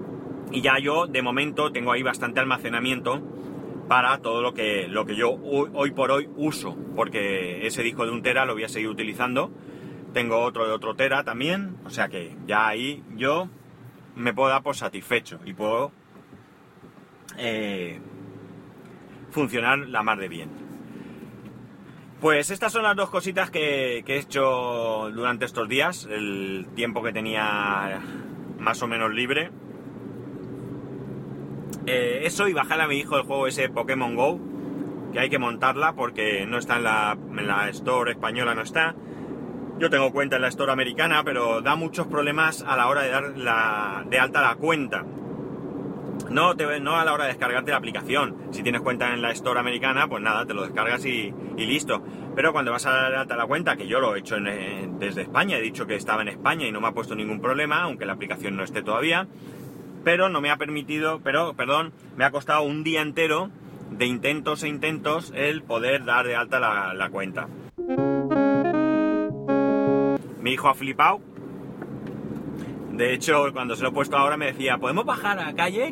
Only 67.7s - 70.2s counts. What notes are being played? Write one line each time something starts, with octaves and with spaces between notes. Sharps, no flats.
F4
C4
C#3 C#4
C4
D#4
G#3 C#4
C#3
F4
C4 D#4
G#3
G#3
C#3
G#3 C#4
G#3
C#3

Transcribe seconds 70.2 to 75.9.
Mi hijo ha flipado. De hecho, cuando se lo he puesto ahora me decía, ¿podemos bajar a calle?